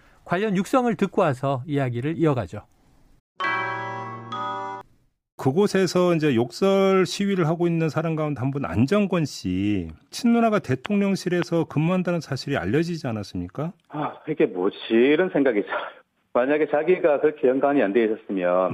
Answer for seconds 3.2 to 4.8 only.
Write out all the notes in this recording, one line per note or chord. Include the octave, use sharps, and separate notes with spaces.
A#2 F#3 G3 E4 C#5 C#6 G6
G3 D4 D#6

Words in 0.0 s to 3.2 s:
관련 육성을 듣고 와서 이야기를 이어가죠.